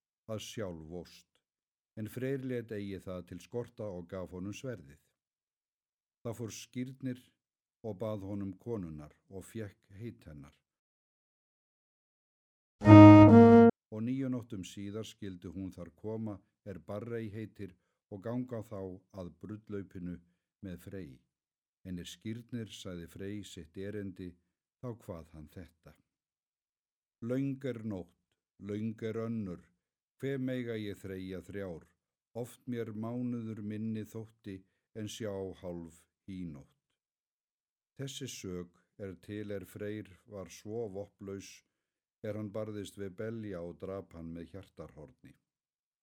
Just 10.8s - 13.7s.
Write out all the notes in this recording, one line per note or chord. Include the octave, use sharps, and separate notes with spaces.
G#2 D#4
A#3